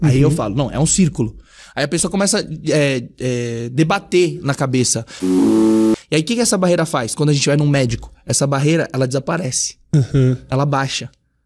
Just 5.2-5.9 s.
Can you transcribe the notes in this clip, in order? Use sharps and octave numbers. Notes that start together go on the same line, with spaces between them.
F#2
A2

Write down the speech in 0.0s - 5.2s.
Uhum. Aí eu falo: não, é um círculo. Aí a pessoa começa a é, é, debater na cabeça.